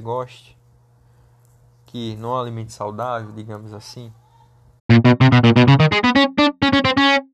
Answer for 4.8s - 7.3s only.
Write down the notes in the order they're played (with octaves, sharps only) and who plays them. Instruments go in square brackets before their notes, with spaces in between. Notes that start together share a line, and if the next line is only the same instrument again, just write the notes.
[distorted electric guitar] A#2
B2
C3
B2
A#2
B2
C#3
D#3
G#3
B3
C#4
D4
C#4
C#4
C4
C#4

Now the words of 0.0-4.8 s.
goste, que não é um alimento saudável, digamos assim.